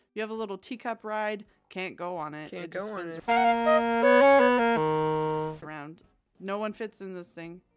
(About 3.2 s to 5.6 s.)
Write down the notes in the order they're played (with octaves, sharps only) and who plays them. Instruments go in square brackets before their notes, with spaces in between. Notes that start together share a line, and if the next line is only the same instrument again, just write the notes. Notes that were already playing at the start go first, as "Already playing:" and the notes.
[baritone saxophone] A#3 [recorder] F5
[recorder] F#5
F5
D#5
[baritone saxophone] B3 [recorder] C#5
[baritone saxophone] C#4
B3
A#3
D#3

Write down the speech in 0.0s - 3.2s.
You have a little teacup ride, can't go on it. Can't it just go on spins it.